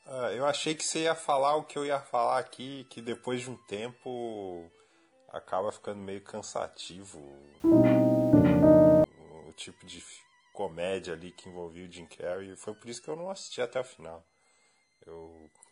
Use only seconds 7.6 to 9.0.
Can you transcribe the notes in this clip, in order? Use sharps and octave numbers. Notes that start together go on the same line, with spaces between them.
E4
B2 G3 C4 D#4
F2 C#3 F#3 A#3 D4
D#4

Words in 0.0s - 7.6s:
Uh, eu achei que você ia falar o que eu ia falar aqui, que depois de um tempo acaba ficando meio cansativo